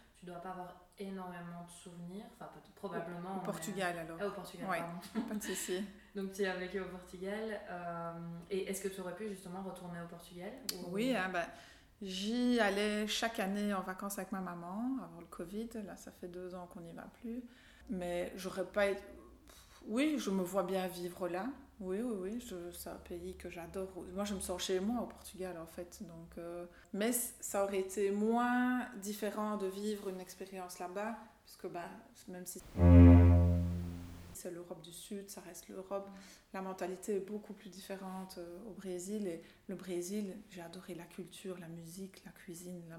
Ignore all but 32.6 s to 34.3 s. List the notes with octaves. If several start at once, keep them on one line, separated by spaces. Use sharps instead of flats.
F2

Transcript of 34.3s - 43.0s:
c'est l'Europe du Sud, ça reste l'Europe. La mentalité est beaucoup plus différente euh, au Brésil. Et le Brésil, j'ai adoré la culture, la musique, la cuisine, la